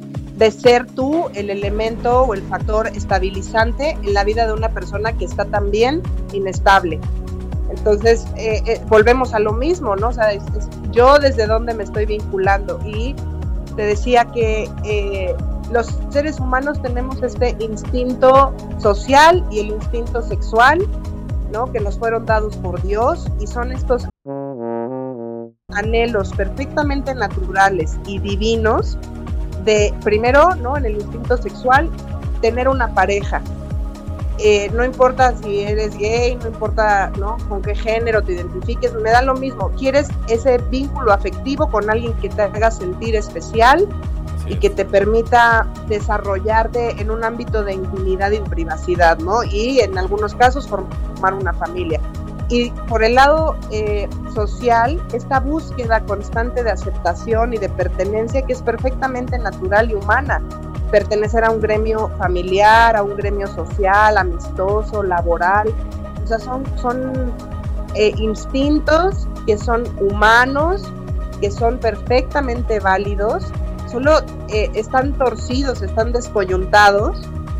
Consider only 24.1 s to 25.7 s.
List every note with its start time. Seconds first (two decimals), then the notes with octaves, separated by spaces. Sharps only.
24.27 C#3
24.57 A#2
24.87 C3
25.16 A#2